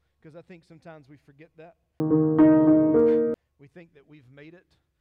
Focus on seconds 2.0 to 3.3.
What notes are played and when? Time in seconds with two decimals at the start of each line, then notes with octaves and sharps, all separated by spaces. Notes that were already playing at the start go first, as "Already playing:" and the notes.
Already playing: D#3 A#3
2.10 D#3
2.39 D#4
2.67 D#4
2.94 A#3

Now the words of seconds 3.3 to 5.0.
We think that we've made it